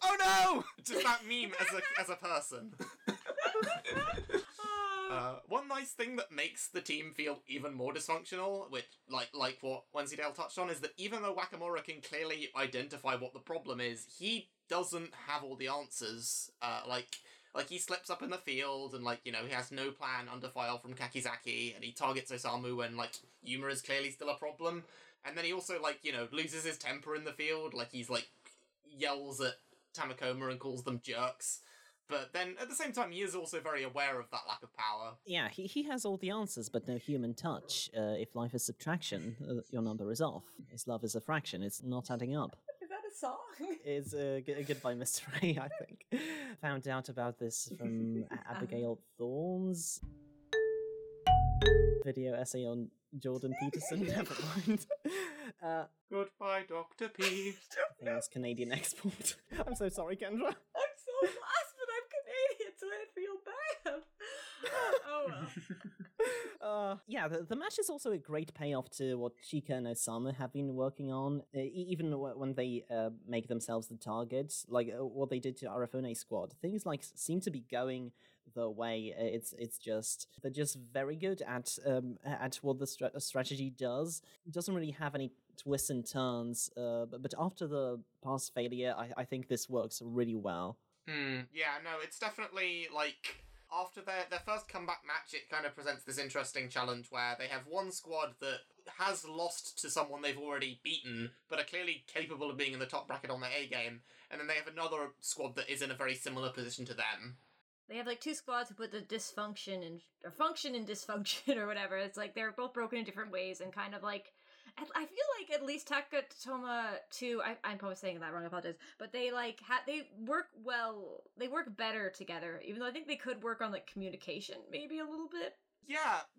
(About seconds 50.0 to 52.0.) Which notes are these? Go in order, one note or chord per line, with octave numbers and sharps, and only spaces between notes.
D3
A4
F1 B1 F#5
E1 G#4 A4